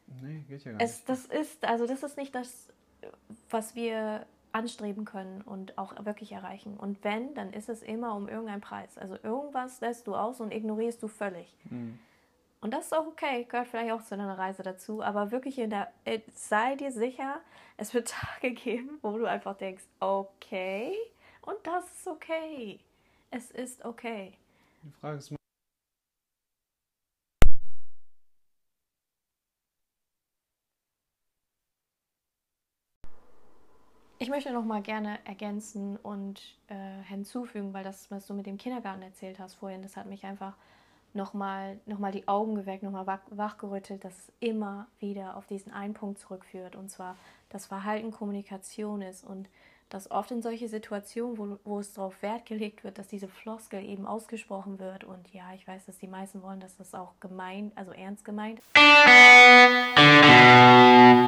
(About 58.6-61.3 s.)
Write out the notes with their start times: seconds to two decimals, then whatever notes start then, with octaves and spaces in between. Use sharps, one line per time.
58.77 D4
59.08 B3
59.98 D3
60.23 D3
60.28 B2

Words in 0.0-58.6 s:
Nee, geht ja gar Es, nicht. das ist, also das ist nicht das, was wir anstreben können und auch wirklich erreichen. Und wenn, dann ist es immer um irgendeinen Preis. Also irgendwas lässt du aus und ignorierst du völlig. Mhm. Und das ist auch okay, gehört vielleicht auch zu deiner Reise dazu. Aber wirklich in der, äh, sei dir sicher, es wird Tage geben, wo du einfach denkst, okay, und das ist okay. Es ist okay. Die Frage ist, Ich möchte noch mal gerne ergänzen und äh, hinzufügen, weil das, was du mit dem Kindergarten erzählt hast vorhin, das hat mich einfach noch mal, noch mal die Augen geweckt, noch mal wach, wachgerüttelt, dass es immer wieder auf diesen einen Punkt zurückführt, und zwar, dass Verhalten Kommunikation ist und dass oft in solche Situationen, wo, wo es darauf Wert gelegt wird, dass diese Floskel eben ausgesprochen wird. Und ja, ich weiß, dass die meisten wollen, dass das auch gemein, also ernst gemeint